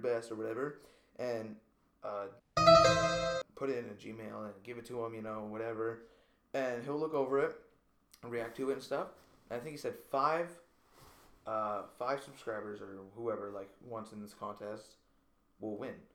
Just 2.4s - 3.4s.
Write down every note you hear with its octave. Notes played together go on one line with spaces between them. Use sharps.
D#5
E5
D#5
C5